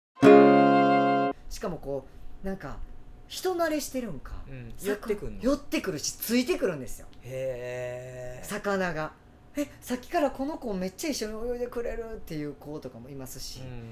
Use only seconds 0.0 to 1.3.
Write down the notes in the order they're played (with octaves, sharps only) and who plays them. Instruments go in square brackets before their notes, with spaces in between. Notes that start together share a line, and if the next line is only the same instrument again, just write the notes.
[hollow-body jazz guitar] C#3 G#3 F4 [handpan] C#4 G#4 [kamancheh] C5 F5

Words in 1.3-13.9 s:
しかもこうなんか人慣れしてるんか、うん寄ってくんの。寄ってくるしついてくるんですよへえ魚が。えさっきからこの子めっちゃ一緒に泳いでくれるっていう子とかもいますし、